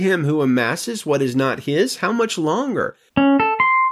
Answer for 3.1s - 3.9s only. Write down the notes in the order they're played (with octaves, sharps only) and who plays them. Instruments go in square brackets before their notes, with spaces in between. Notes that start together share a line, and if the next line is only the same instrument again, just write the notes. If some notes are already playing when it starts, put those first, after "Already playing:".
[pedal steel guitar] C#4
A4
C6